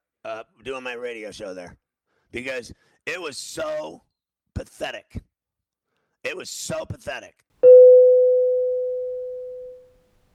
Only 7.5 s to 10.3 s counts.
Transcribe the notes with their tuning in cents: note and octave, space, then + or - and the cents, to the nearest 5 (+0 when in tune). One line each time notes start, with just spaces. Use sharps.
B4 +30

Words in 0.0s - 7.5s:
uh, doing my radio show there because it was so pathetic. It was so pathetic.